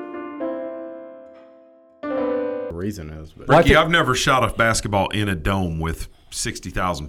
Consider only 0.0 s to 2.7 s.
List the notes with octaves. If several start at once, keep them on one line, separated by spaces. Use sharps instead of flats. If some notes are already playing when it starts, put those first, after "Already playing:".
Already playing: D4 F4
D4 F4
C4 E4
D4
C4
B3 D4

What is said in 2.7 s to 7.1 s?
reason is. But Ricky, I've never shot a basketball in a dome with sixty thousand